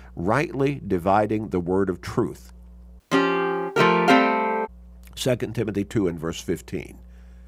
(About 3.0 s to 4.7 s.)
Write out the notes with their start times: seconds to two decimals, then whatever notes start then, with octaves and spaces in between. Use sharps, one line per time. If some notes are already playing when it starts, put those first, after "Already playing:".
3.11 F3 C#4 G4
3.76 F3 A3 G4 A#4
4.08 G3 A3 C4 G4 A4 F5